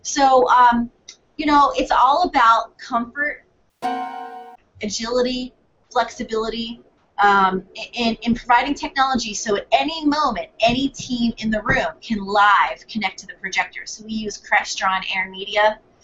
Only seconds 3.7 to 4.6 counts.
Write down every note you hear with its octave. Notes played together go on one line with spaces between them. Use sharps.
A#3 C4 A#4 F#5 G5